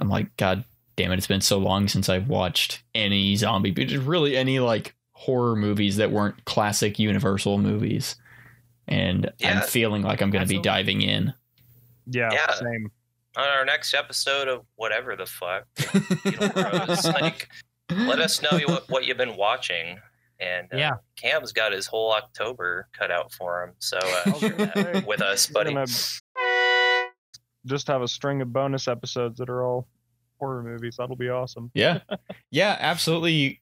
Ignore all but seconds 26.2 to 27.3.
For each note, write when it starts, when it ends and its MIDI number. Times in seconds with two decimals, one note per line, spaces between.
26.37 27.02 66
26.37 27.02 71